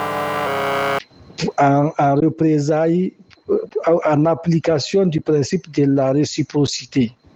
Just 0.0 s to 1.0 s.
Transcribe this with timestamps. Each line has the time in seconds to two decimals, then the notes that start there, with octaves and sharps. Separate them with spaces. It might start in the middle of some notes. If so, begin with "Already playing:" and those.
Already playing: G#2 D3 E3 G3
0.47 C#3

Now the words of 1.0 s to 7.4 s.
en, représailles, en application du principe de la réciprocité.